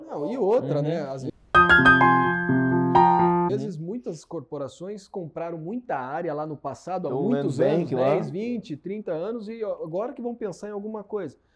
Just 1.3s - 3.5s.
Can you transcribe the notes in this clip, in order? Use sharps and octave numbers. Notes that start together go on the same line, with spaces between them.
F3 D#6 G6
F6 G#6
C3
D#6 G6
F3 G#5 C6
F3
C3
F3
F3 G5 A#5
F3